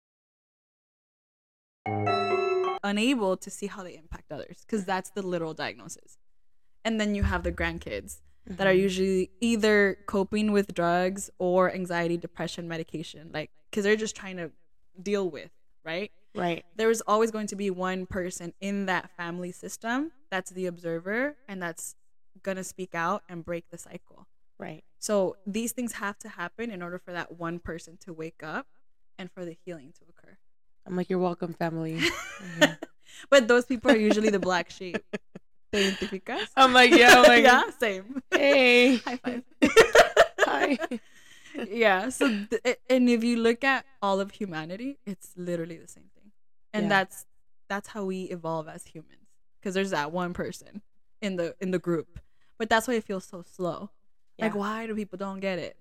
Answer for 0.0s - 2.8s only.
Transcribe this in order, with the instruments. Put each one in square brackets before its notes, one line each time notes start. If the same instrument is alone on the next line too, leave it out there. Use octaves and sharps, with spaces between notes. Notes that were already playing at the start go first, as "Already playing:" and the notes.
[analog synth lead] G#2 [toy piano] G5
[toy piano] G4 D#5 F5 [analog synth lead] E6
[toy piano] F#4 G4
G5 C#6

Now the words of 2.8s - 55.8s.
unable to see how they impact others, because that's the literal diagnosis. And then you have the grandkids that are mm-hmm. usually either coping with drugs or anxiety, depression, medication, like because they're just trying to deal with, right? Right. there is always going to be one person in that family system that's the observer and that's gonna speak out and break the cycle. Right. So these things have to happen in order for that one person to wake up and for the healing to occur. I'm like, you're welcome, family. Mm-hmm. But those people are usually the black sheep. ¿Te identificas? I'm like, yeah, I'm like, yeah, same. hey, High five. hi. yeah. So th- and if you look at all of humanity, it's literally the same thing, and Yeah. that's that's how we evolve as humans because there's that one person in the in the group, but that's why it feels so slow. Like, why do people don't get it?